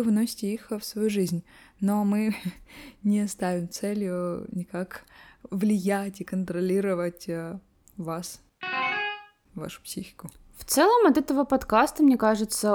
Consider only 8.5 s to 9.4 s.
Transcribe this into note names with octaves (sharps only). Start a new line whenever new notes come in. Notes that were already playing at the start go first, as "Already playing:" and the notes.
F#4
C4
F#4
G#4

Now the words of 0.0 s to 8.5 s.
выносите их в свою жизнь. Но мы не ставим целью никак влиять и контролировать э, вас,